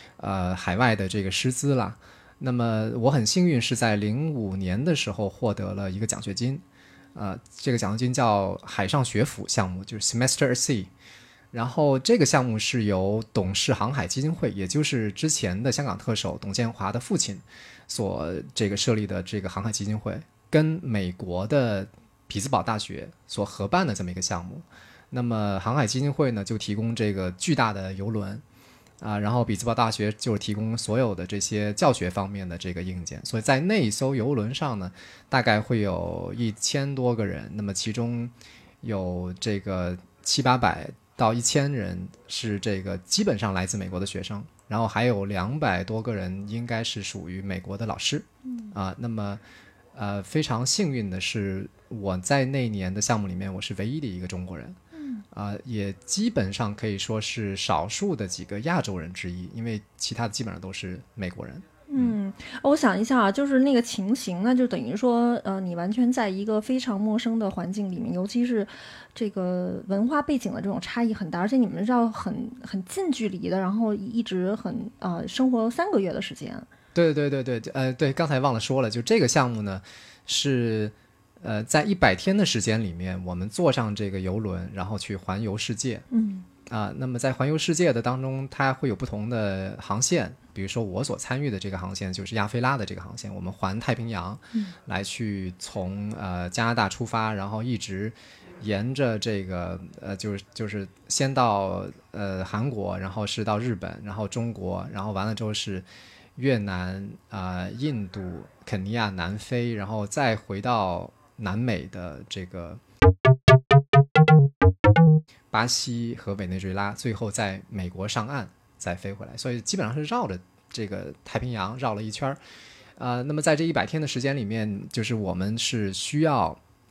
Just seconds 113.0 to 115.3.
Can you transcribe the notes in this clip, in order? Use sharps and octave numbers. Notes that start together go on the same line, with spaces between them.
F#2
C3
C3
C#3
C#3
D#3
D#3
C#3
F#2
G#2
E3
D#3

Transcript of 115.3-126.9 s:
巴西和委内瑞拉，最后在美国上岸。再飞回来，所以基本上是绕着这个太平洋绕了一圈儿。呃，那么在这一百天的时间里面，就是我们是需要，